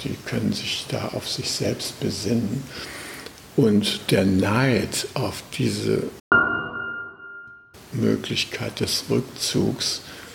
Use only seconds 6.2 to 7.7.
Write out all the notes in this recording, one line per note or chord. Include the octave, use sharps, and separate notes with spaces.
F6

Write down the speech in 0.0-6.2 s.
Die können sich da auf sich selbst besinnen. Und der Neid auf diese